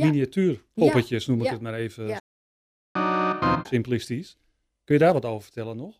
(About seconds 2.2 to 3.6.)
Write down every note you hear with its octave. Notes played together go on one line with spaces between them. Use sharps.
F#3 D4 D#4
D#2 B2 F3 C4 D#4 C6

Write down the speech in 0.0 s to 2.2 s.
miniatuurpoppetjes, noem ik Ja. het maar even Ja.